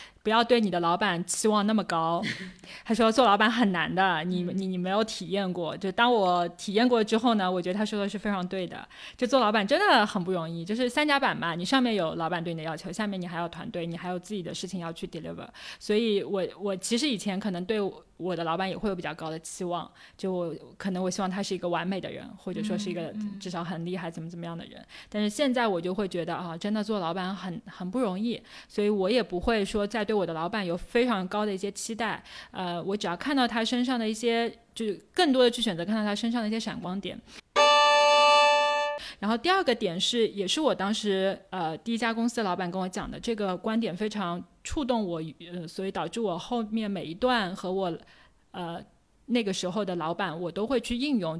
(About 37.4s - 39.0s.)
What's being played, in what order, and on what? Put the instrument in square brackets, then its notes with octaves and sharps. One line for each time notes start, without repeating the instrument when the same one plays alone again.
[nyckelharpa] D5 A5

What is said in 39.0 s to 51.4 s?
然后第二个点是，也是我当时呃第一家公司的老板跟我讲的这个观点非常触动我，呃，所以导致我后面每一段和我呃。那个时候的老板，我都会去应用。